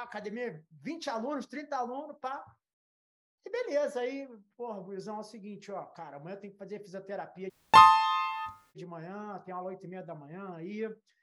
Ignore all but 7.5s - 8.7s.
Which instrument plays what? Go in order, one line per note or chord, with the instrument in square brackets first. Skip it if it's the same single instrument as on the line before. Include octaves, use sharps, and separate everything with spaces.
[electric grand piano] A5 C6 D#6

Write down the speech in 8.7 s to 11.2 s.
de manhã, tem aula 8 e meia da manhã, aí...